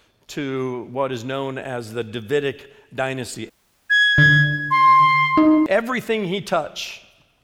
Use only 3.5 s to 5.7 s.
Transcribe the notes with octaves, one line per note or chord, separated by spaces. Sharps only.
G#6
D3
C6
D#4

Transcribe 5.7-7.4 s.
Everything he touched